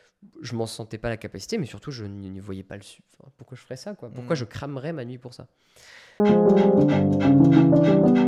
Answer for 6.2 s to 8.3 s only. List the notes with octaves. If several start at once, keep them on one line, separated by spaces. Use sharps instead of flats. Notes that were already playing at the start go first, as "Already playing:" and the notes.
Already playing: G#3
F3
G3
C4
D3
G2
C4
C#3
E3
E3
D4
G3
B3